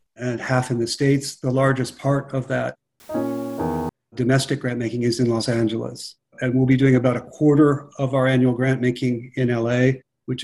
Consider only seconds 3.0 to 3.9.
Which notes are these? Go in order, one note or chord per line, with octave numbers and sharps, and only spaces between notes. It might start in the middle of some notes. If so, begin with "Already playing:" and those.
D#4
A#2 C#4
E2 D#3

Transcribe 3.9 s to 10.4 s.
domestic grant making is in Los Angeles. And we'll be doing about a quarter of our annual grant making in LA, which